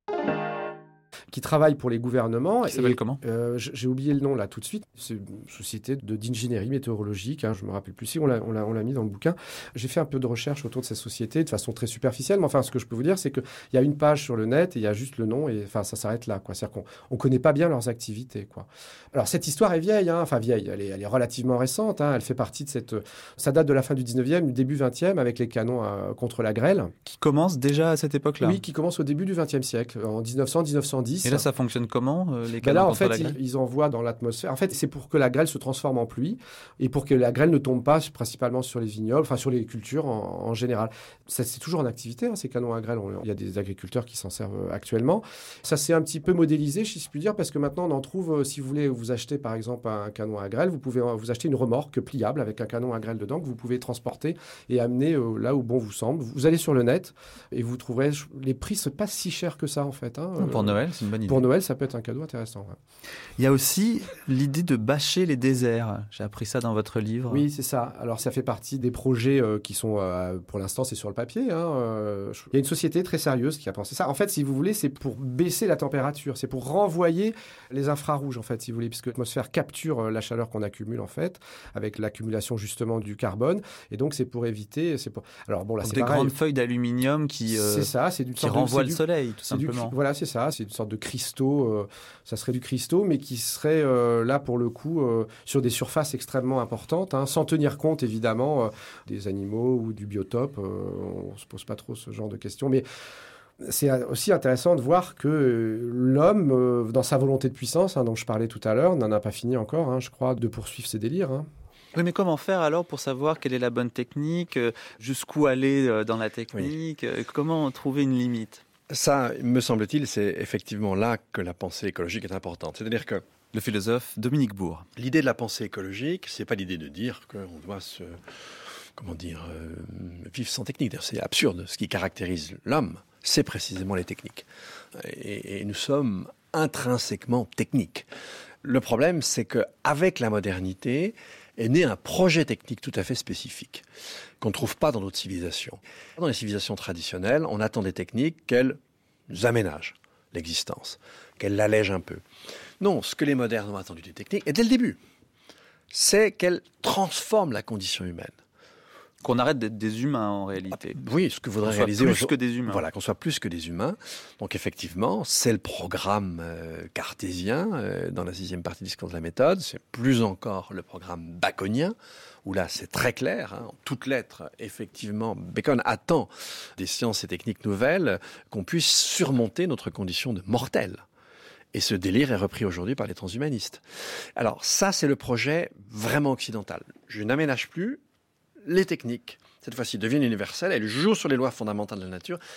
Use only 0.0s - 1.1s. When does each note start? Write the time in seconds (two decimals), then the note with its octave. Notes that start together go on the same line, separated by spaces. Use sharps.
0.08 G#4
0.13 F4
0.18 D4
0.23 G#3
0.28 D#3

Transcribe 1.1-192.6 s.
qui travaille pour les gouvernements. Qui s'appelle comment euh, J'ai oublié le nom là tout de suite. C'est une société d'ingénierie météorologique. Hein, je me rappelle plus si on l'a on l'a on l'a mis dans le bouquin. J'ai fait un peu de recherche autour de cette société de façon très superficielle. Mais enfin, ce que je peux vous dire, c'est que il y a une page sur le net et il y a juste le nom et enfin ça s'arrête là. C'est-à-dire qu'on on connaît pas bien leurs activités. quoi. Alors cette histoire est vieille. Hein, enfin vieille. Elle est, elle est relativement récente. Hein, elle fait partie de cette. Ça date de la fin du 19e, du début 20e avec les canons euh, contre la grêle. Qui commence déjà à cette époque-là Oui, qui commence au début du XXe siècle, en 1900-1910. Et là, ça fonctionne comment, euh, les ben là, en fait, la ils, envoient dans l'atmosphère. En fait, c'est pour que la grêle se transforme en pluie et pour que la grêle ne tombe pas principalement sur les vignobles, enfin sur les cultures en, en général. Ça, c'est toujours en activité, hein, ces canons à grêle. Il y a des agriculteurs qui s'en servent euh, actuellement. Ça s'est un petit peu modélisé, si je puis dire, parce que maintenant, on en trouve, euh, si vous voulez vous acheter par exemple un canon à grêle, vous pouvez vous acheter une remorque pliable avec un canon à grêle dedans que vous pouvez transporter et amener euh, là où bon vous semble. Vous allez sur le net et vous trouverez, les prix sont pas si que ça en fait. hein. Non, pour Euh, Noël, c'est une bonne idée. Pour Noël, ça peut être un cadeau intéressant. ouais. Il y a aussi l'idée de bâcher les déserts. J'ai appris ça dans votre livre. Oui, c'est ça. Alors, ça fait partie des projets euh, qui sont, euh, pour l'instant, c'est sur le papier. Hein, euh, Il y a une société très sérieuse qui a pensé ça. En fait, si vous voulez, c'est pour baisser la température. C'est pour renvoyer les infrarouges, en fait, si vous voulez, puisque l'atmosphère capture la chaleur qu'on accumule, en fait, avec l'accumulation justement du carbone. Et donc, c'est pour éviter. C'est pour. Alors bon, là, c'est des pareil. grandes feuilles d'aluminium qui, C'est ça, c'est du qui renvoient le soleil, simplement. voilà, c'est ça, c'est une sorte de cristaux. euh, ça serait du cristaux, mais qui serait euh, là pour le coup euh, sur des surfaces extrêmement importantes, hein, sans tenir compte évidemment euh, des animaux ou du biotope. euh, on se pose pas trop ce genre de questions, mais c'est aussi intéressant de voir que l'homme, dans sa volonté de puissance, hein, dont je parlais tout à l'heure, n'en a pas fini encore, hein, je crois, de poursuivre ses délires. hein. Oui, mais comment faire alors pour savoir quelle est la bonne technique, jusqu'où aller dans la technique, comment trouver une limite? Ça, me semble-t-il, c'est effectivement là que la pensée écologique est importante. C'est-à-dire que le philosophe Dominique Bourg. L'idée de la pensée écologique, c'est pas l'idée de dire qu'on doit se, comment dire, euh, vivre sans technique. C'est absurde. Ce qui caractérise l'homme, c'est précisément les techniques. Et, et nous sommes intrinsèquement techniques. Le problème, c'est que avec la modernité est né un projet technique tout à fait spécifique qu'on ne trouve pas dans d'autres civilisations. Dans les civilisations traditionnelles, on attend des techniques qu'elles aménagent l'existence, qu'elles l'allègent un peu. Non, ce que les modernes ont attendu des techniques, et dès le début, c'est qu'elles transforment la condition humaine. Qu'on arrête d'être des humains en réalité. Oui, ce que voudrait réaliser plus que des humains. Voilà, qu'on soit plus que des humains. Donc effectivement, c'est le programme euh, cartésien euh, dans la sixième partie du discours de la méthode. C'est plus encore le programme baconien, où là c'est très clair, hein, en toutes lettres. Effectivement, Bacon attend des sciences et techniques nouvelles qu'on puisse surmonter notre condition de mortel. Et ce délire est repris aujourd'hui par les transhumanistes. Alors ça, c'est le projet vraiment occidental. Je n'aménage plus, les techniques, cette fois-ci, deviennent universelles, elles jouent sur les lois fondamentales de la nature,